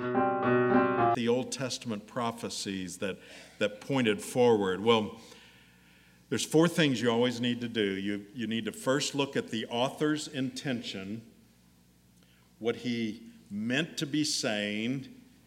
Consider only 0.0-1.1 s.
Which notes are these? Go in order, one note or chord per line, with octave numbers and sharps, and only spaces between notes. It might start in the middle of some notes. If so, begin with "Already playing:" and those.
Already playing: B2
G3 C4
B2
G3 C4
A#2